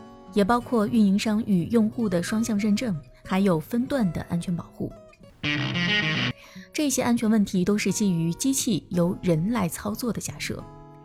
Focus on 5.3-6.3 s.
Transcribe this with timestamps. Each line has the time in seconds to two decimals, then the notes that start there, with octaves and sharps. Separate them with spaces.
5.44 D3
5.57 C2
5.74 F3
5.88 G#3
6.02 D#3
6.15 B2 G3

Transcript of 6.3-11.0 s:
这些安全问题都是基于机器由人来操作的假设。